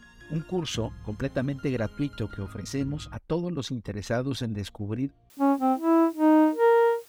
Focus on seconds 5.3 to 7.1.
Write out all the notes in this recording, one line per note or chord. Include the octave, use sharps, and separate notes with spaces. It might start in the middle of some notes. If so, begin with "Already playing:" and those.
C#4
C4
E4
D#4
A#4